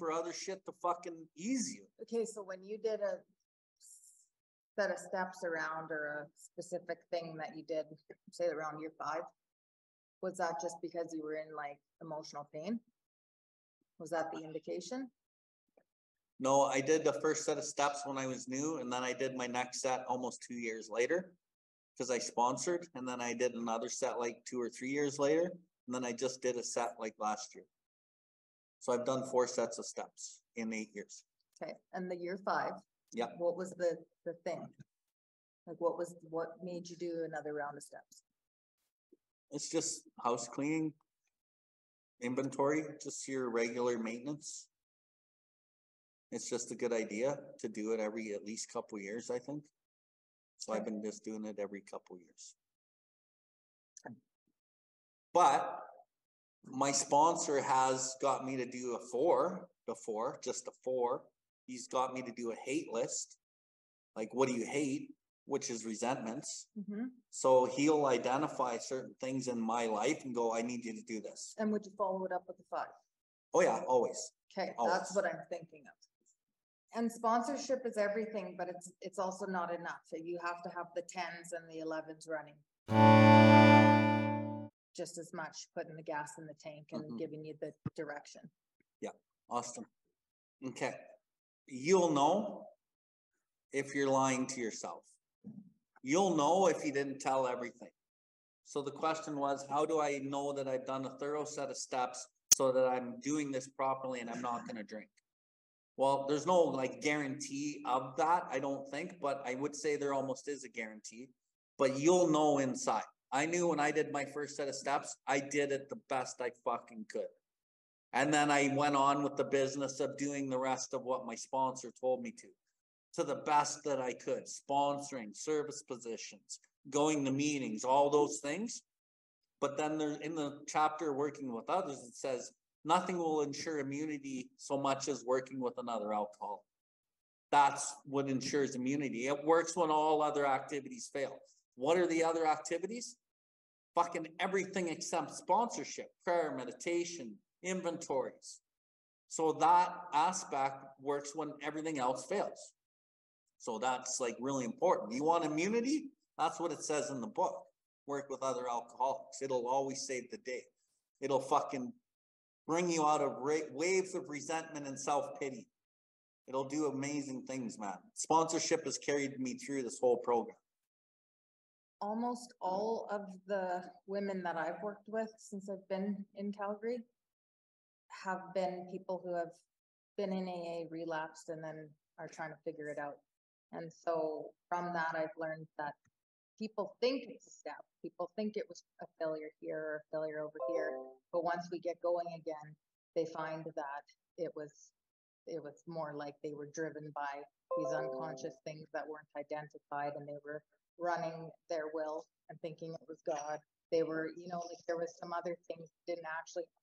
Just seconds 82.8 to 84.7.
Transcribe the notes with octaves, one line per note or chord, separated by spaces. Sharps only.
A2 D4